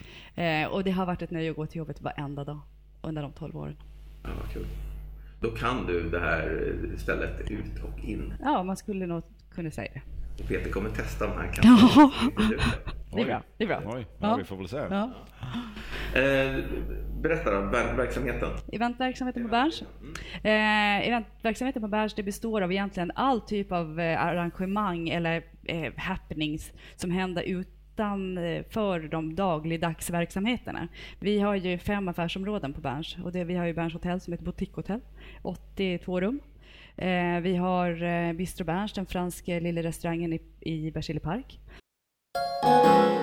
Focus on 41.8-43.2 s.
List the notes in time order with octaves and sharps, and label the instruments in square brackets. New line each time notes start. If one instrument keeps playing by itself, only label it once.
[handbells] C#5 [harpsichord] F5
[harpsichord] D#2 B3 [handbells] B4 F#5 G#5
[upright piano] F3 A#3 E6 [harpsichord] G#3 C#4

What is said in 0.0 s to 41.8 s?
Eh, och det har varit ett nöje att gå till jobbet varenda dag under de 12 åren. Ja, vad kul. Då kan du det här stället ut och in. Ja, man skulle nog kunna säga det. Och Peter kommer testa om han kan. Ja. Ut Det är bra. Det är bra. Oj, ja, vi får väl se. Ja. Eh, berätta då, ver- verksamheten. Eventverksamheten på Berns. Eh, eventverksamheten på Berns det består av egentligen all typ av eh, arrangemang eller eh, happenings som händer utanför eh, de dagligdagsverksamheterna. Vi har ju fem affärsområden på Berns och det, vi har ju Berns hotell som är ett boutiquehotell, 82 rum. Eh, vi har eh, Bistro Berns, den franska lilla restaurangen i, i Berzelii park.